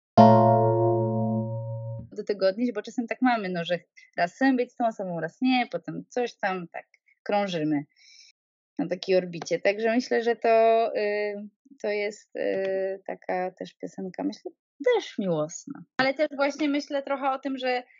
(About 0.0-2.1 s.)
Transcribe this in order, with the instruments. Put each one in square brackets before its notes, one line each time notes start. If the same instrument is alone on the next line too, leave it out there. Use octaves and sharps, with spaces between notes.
[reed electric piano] A#2 C#5 A#5 [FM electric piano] A3 F4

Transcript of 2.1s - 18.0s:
do tego odnieść, bo czasem tak mamy, no, że raz chcemy być z tą osobą, raz nie, potem coś tam tak krążymy na takiej orbicie. Także myślę, że to, y, to jest y, taka też piosenka, myślę, też miłosna. Ale też właśnie myślę trochę o tym, że